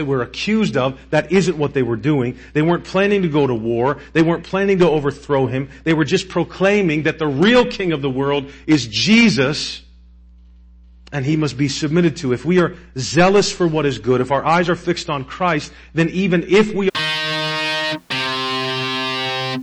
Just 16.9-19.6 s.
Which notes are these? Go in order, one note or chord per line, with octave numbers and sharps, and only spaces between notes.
D#3 D#4
C3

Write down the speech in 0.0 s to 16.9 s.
were accused of. That isn't what they were doing. They weren't planning to go to war. They weren't planning to overthrow him. They were just proclaiming that the real king of the world is Jesus and he must be submitted to. If we are zealous for what is good, if our eyes are fixed on Christ, then even if we